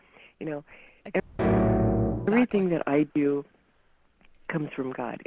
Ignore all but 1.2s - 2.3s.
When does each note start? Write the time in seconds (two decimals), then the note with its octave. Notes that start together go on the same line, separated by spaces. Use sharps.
1.39 A#1 A2 F#3 E4 G4 G5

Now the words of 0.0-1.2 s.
You know, exactly.